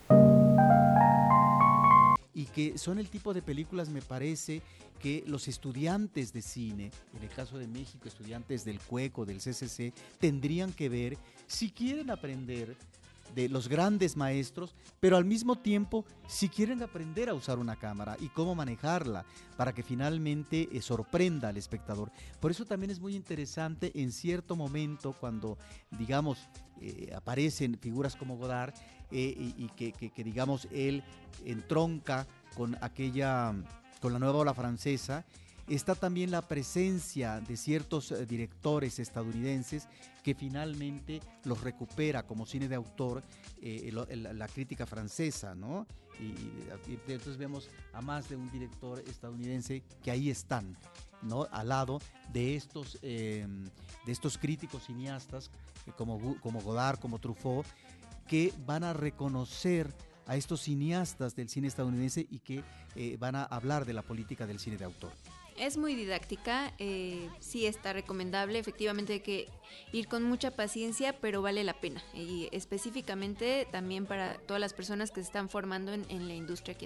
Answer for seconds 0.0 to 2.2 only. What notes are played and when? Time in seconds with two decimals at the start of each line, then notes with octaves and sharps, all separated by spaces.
0.10 C#3 G3 A#3 D#5
0.58 G5
0.70 F5
0.96 G#5
1.01 A#5
1.30 C6
1.61 C#6
1.84 C#6
1.91 C6